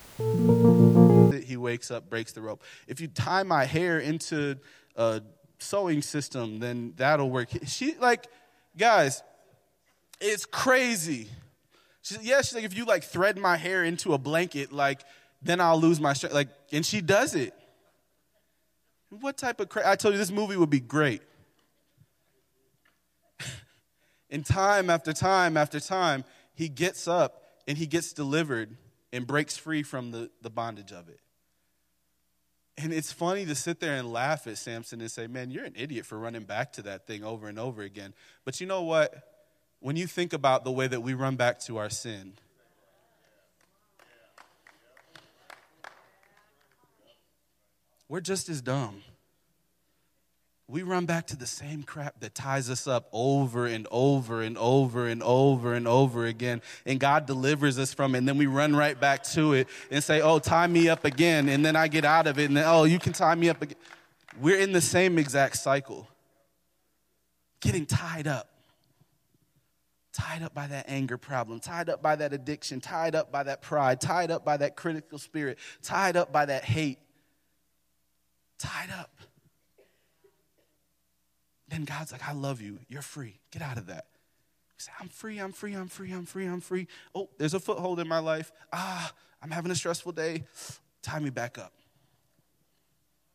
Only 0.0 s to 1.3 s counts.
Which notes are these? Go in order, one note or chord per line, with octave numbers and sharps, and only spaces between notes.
A#2 A4
F3 A#3
A#2 A#4
F3 A#3
A#2
F3 A#3
A#2 G#4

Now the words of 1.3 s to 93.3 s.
it. He wakes up, breaks the rope. If you tie my hair into a sewing system, then that'll work. She, like, guys, it's crazy. She's, yeah, she's like, if you like thread my hair into a blanket, like, then I'll lose my strength. Like, and she does it. What type of cra- I told you this movie would be great. and time after time after time, he gets up and he gets delivered and breaks free from the, the bondage of it. And it's funny to sit there and laugh at Samson and say, man, you're an idiot for running back to that thing over and over again. But you know what? When you think about the way that we run back to our sin, we're just as dumb. We run back to the same crap that ties us up over and over and over and over and over again. And God delivers us from it. And then we run right back to it and say, Oh, tie me up again. And then I get out of it. And then, Oh, you can tie me up again. We're in the same exact cycle. Getting tied up. Tied up by that anger problem, tied up by that addiction, tied up by that pride, tied up by that critical spirit, tied up by that hate tied up. Then God's like, I love you. You're free. Get out of that. Say, I'm free, I'm free, I'm free, I'm free, I'm free. Oh, there's a foothold in my life. Ah, I'm having a stressful day. Tie me back up.